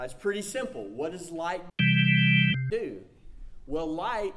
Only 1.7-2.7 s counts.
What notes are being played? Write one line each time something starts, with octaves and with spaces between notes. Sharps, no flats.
C3 E3 G3
C3